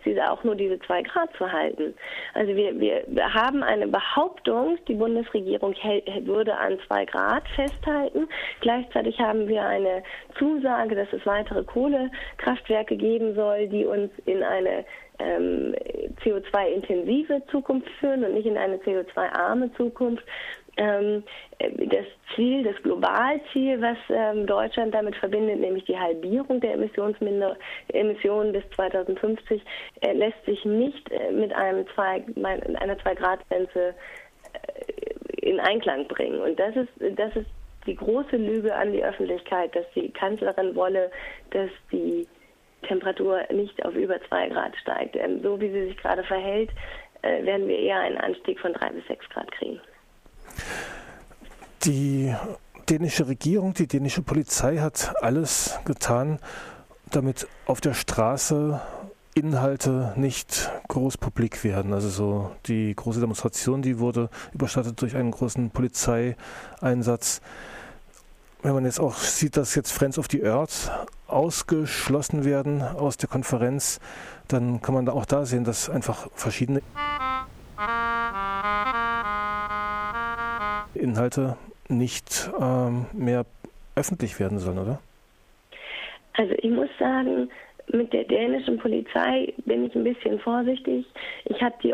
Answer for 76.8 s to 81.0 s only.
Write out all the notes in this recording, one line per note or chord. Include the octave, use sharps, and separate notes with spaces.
D4
C4
G#3
A#3
G3
G#3
C4
A#3
G#3
G#3
A#3
A#3
G#3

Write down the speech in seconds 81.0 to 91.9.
Inhalte nicht ähm, mehr öffentlich werden sollen, oder? Also ich muss sagen, mit der dänischen Polizei bin ich ein bisschen vorsichtig. Ich habe die